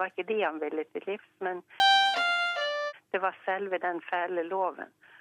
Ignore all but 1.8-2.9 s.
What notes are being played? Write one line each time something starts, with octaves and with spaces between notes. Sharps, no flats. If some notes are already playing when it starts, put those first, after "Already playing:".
Already playing: G5
F5
D5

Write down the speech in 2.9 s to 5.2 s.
det var selve den fæle loven.